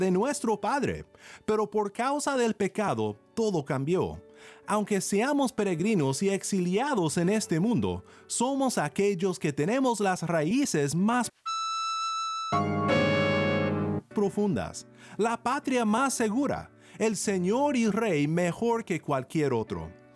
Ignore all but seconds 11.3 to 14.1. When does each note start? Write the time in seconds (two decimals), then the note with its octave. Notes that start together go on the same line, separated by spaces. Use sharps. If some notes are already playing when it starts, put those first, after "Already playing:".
11.46 E6
12.52 G2 D#3 G#3 F5 C#6
12.88 A#2 D3 C4 C#5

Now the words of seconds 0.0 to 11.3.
de nuestro Padre. Pero por causa del pecado, todo cambió. Aunque seamos peregrinos y exiliados en este mundo, somos aquellos que tenemos las raíces más